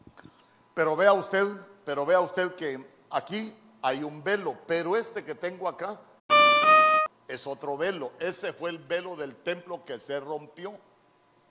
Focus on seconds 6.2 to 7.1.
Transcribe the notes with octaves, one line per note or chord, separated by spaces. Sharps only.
D5
D#5